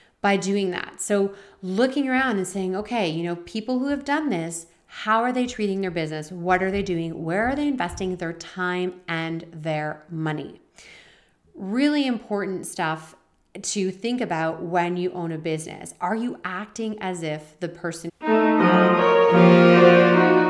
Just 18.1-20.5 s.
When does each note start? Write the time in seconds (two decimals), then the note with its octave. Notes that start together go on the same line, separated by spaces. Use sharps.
18.22 A3 D#4
18.59 F3 F#3 D#5
18.95 A#4 C#5
19.32 F3 A#3 G4 F5
19.73 F#4 C5 D5
20.12 D#4 F#4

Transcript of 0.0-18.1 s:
by doing that. So, looking around and saying, okay, you know, people who have done this, how are they treating their business? What are they doing? Where are they investing their time and their money? Really important stuff to think about when you own a business. Are you acting as if the person